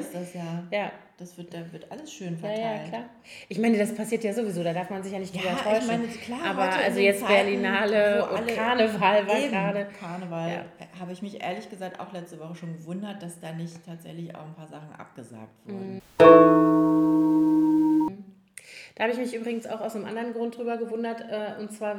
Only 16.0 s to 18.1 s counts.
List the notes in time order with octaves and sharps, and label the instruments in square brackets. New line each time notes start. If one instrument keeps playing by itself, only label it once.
[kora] E3 [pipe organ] D#4 [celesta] A4 E5 C#6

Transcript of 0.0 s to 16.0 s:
ist das ja. Ja. Das wird, da wird alles schön verteilt. Ja, ja, klar. Ich meine, das passiert ja sowieso, da darf man sich ja nicht drüber ja, täuschen. Ich meine, klar, Aber also jetzt Zeiten, Berlinale und Karneval war gerade. Karneval ja. habe ich mich ehrlich gesagt auch letzte Woche schon gewundert, dass da nicht tatsächlich auch ein paar Sachen abgesagt wurden.